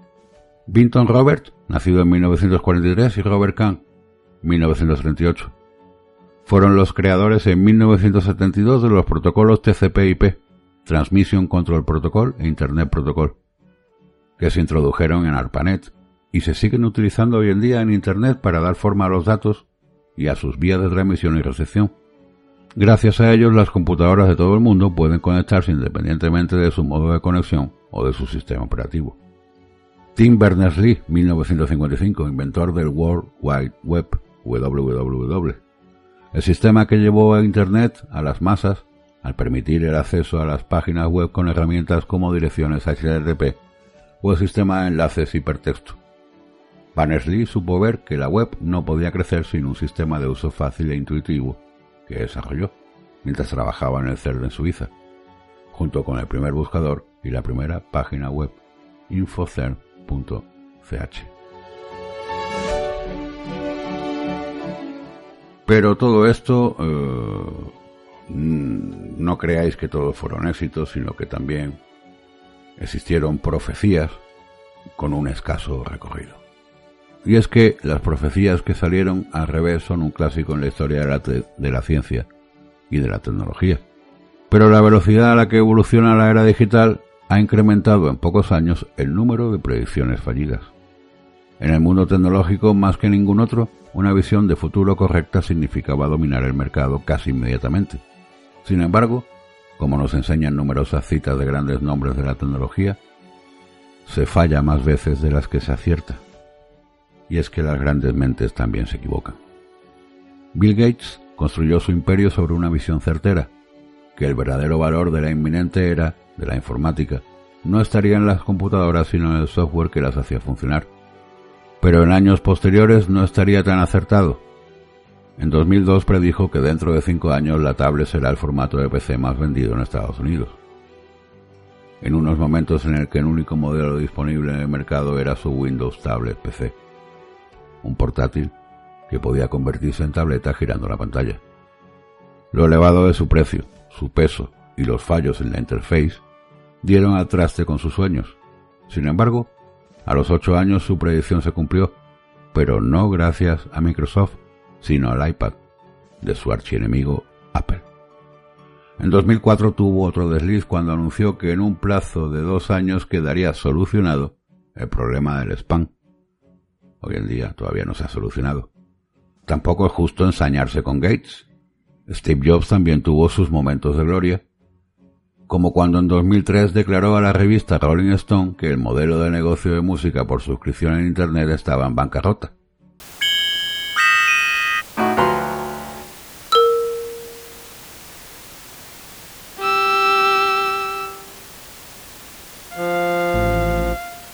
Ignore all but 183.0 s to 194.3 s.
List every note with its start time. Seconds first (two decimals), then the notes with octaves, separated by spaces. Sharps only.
183.21 G#6 C#7 F#7 G7
183.96 D#6 F6 G6 A#6 B6 E7
184.28 D#7
184.97 A2 D#4 F#4
185.17 D2 F3 F#3 B4 A#5 C6
186.52 A#4 E6
189.59 G4 E6
192.76 F3 F5
193.34 A1